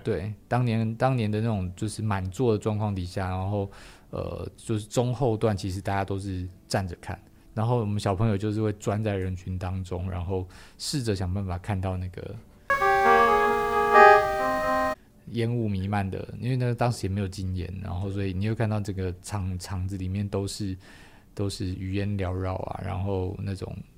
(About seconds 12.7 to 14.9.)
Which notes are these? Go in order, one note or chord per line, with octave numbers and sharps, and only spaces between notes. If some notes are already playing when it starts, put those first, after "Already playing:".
Already playing: C#5
G4
A#3
G#4
A#3
G#4
G4 D#5
G4
C4
C4